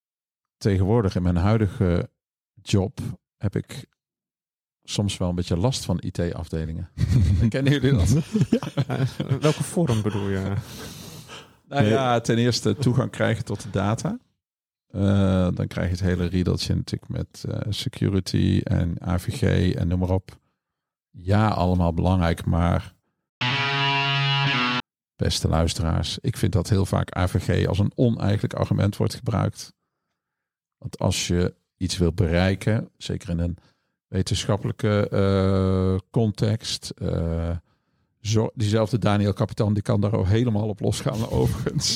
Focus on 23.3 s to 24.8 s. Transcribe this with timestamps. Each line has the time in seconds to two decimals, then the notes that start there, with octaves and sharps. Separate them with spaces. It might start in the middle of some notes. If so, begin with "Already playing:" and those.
23.42 B2
23.52 C#3
24.47 C#3
24.53 B2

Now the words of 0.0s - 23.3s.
tegenwoordig in mijn huidige job heb ik soms wel een beetje last van IT-afdelingen. Kennen jullie dat? Ja. Welke vorm bedoel je? Nou ja, ten eerste toegang krijgen tot de data. Uh, dan krijg je het hele riedeltje natuurlijk met uh, security en AVG en noem maar op. Ja, allemaal belangrijk, maar